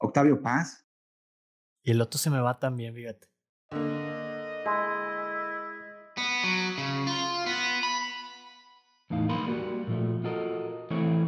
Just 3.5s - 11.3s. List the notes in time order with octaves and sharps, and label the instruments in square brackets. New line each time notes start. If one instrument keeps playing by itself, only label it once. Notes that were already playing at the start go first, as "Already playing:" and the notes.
[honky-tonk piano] D3 A#3 [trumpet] D#5
[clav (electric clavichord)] G#3 [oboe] E4
[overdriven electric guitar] B3
F#3
C#3
F4
B3
B5
[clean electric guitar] E2 A2 D#4 F5
B1 A#3 A#4 B4 B5 C6
G3 A#3 F#4
A#2 F3 A3
F4 F#4 A4 A#4 D#5
E3 A3 C4 C#5